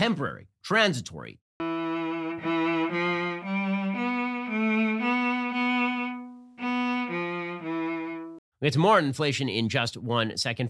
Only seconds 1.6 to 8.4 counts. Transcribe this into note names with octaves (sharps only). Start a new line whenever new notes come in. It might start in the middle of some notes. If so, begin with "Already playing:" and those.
Already playing: E3
E3
F3
G3
B3
A3
B3
B3
B3
F3
E3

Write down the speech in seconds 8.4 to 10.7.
We get to more inflation in just one second.